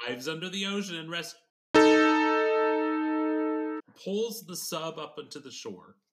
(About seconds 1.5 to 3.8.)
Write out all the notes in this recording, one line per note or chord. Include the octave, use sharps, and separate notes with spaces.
D#4 A4